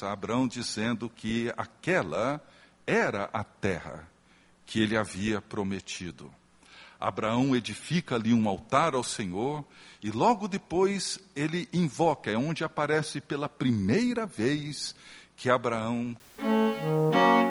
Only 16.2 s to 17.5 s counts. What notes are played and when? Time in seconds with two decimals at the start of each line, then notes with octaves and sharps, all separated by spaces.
16.39 A3 C#4
16.75 D#3
17.11 F#3 A#3 C#4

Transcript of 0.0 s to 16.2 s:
a Abraão, dizendo que aquela era a terra que ele havia prometido. Abraão edifica ali um altar ao Senhor e logo depois ele invoca, é onde aparece pela primeira vez que Abraão,